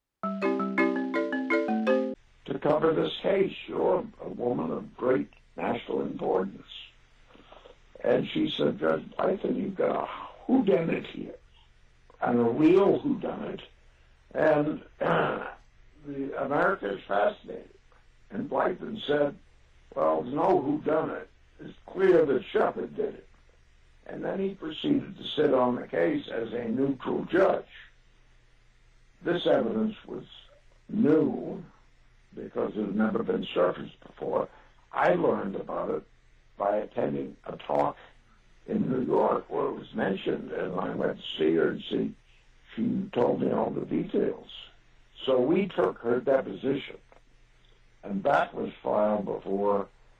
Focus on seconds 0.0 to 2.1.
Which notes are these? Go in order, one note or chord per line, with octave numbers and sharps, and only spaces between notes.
G3
C4 E4 G4 D5
G3
C4 E4 G4 D5
C4
E4 A4 D5
C4
E4 A4 D5
A3
C4 G4 C5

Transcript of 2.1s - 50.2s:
to cover this case? You're a woman of great national importance. And she said, Judge Blythin, you've got a whodunit here, and a real whodunit. And uh, the America is fascinated. And Blythin said, well, no whodunit. It's clear that Sheppard did it. And then he proceeded to sit on the case as a neutral judge. This evidence was new because it had never been surfaced before. I learned about it by attending a talk in New York where it was mentioned, and I went to see her and see. She told me all the details. So we took her deposition, and that was filed before